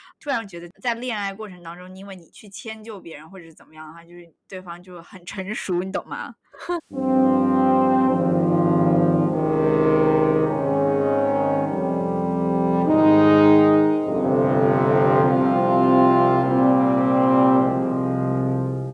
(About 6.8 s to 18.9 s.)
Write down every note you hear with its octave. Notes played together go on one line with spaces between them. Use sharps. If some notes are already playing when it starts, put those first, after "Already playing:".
G2 F3 C4
G#1 G2 F3
C#2 C3 D#3
G#1 G#2 D#3 G#3 C#4
F2 C3 G3
G#2 D#3 G#3 D#4
G1 F2 C3
C2 C3 F3 C4 F4
C2 A#2 G3 C4
C2 C3 F3 G#3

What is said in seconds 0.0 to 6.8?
突然觉得在恋爱过程当中，因为你去迁就别人或者是怎么样的话，就是对方就很成熟，你懂吗？